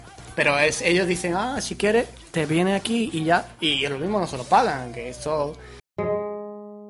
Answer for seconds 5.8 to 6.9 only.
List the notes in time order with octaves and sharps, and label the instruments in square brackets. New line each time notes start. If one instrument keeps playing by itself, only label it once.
[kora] G#3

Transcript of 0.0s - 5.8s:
pero es, ellos dicen, ah, si quieres, te viene aquí y ya. Y lo mismo no se lo pagan, que eso